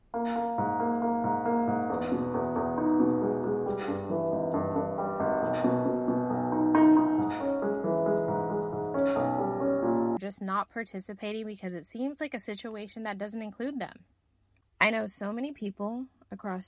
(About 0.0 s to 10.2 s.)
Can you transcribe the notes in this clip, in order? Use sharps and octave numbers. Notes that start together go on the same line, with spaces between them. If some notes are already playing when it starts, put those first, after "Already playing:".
A#3
A#3
G#2
A#3
A#3
G#2
A#3
G#2
E2
B2
E2
E2
D#4
B2
G#3
G#3
G3
G2
E3
G#1
G2
G2
G3
G#1
B1
B2
B2
B2
B1
D#4
D#4
D#4
G#2
C#4
G#3
E3
G#3
G#2
G#3
G#2
C#4
B1
G3
C#4
A#2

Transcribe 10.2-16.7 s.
just not participating because it seems like a situation that doesn't include them. I know so many people across